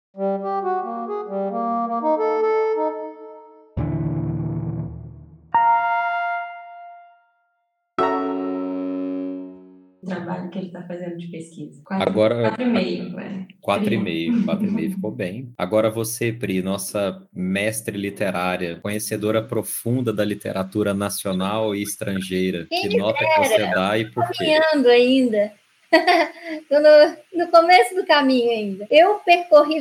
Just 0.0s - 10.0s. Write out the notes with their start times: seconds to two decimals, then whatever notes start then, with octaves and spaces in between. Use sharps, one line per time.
0.17 G3
0.43 G4
0.63 F#4
0.84 A#3
1.08 G#4
1.28 G3
1.50 A#3
1.87 A#3
2.02 D#4
2.18 A4
2.42 A4
2.76 D#4
3.77 D#2 A#2 D3 E3
5.54 F5 A#5
7.99 F#2 F#4 A4 E5 A#5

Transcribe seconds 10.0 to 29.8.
trabalho que ele está fazendo de pesquisa. Quatro, Agora, quatro e meio, é. Quatro e meio, quatro e meio ficou bem. Agora você, Pri, nossa mestre literária, conhecedora profunda da literatura nacional e estrangeira, Quem que nota que você dá e por quê? ainda. No, no começo do caminho ainda. Eu percorri